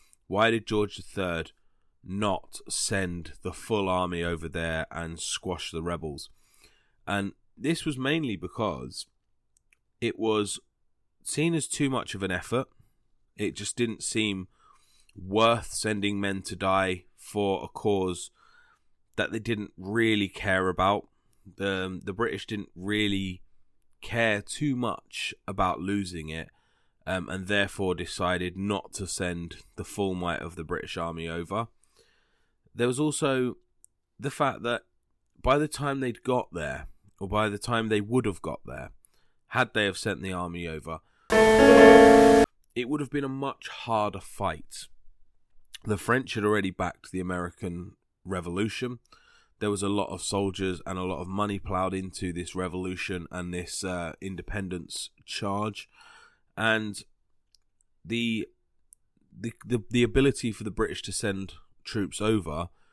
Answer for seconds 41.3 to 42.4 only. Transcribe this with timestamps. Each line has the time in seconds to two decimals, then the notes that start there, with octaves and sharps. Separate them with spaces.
41.32 A3
41.59 C#4
41.68 A#3
41.77 A3
41.87 A#3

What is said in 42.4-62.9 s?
it would have been a much harder fight the French had already backed the American Revolution. There was a lot of soldiers and a lot of money ploughed into this revolution and this uh, independence charge, and the, the the the ability for the British to send troops over